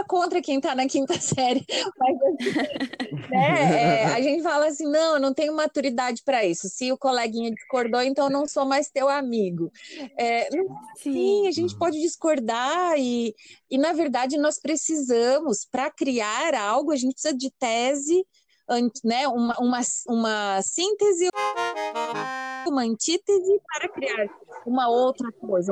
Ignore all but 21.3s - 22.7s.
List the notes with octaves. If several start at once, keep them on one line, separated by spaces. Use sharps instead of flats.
G#4 C5
F4 A#4
D#4 G#4
A#3 D#4
A#3
D#3 G#3 C4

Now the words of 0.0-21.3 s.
contra quem está na quinta série, mas assim, né? é, a gente fala assim, não, eu não tenho maturidade para isso. Se o coleguinha discordou, então eu não sou mais teu amigo. É, não Sim, a gente pode discordar e, e na verdade nós precisamos, para criar algo, a gente precisa de tese, né, uma, uma, uma síntese,